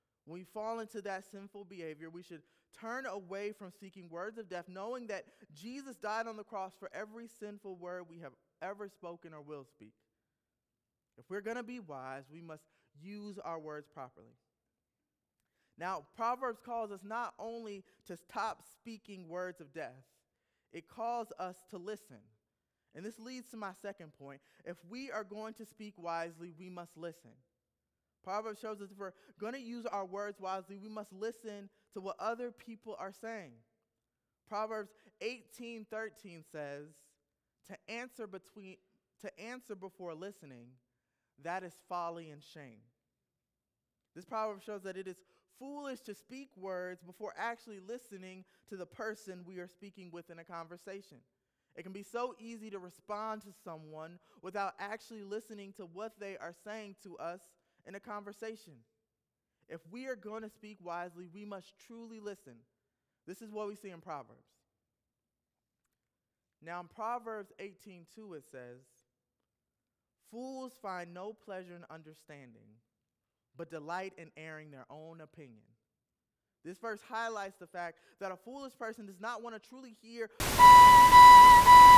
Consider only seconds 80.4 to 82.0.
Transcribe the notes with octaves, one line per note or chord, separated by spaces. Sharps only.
B5
B5
B5